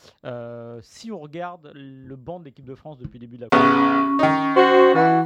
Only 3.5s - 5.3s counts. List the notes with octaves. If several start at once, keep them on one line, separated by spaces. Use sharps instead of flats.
A1 C#3 B3 C#4 C#6
D#3 D#4
F#4 C5
E3 F#4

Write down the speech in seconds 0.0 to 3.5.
Euh, si on regarde le banc de l'équipe de France depuis le début de la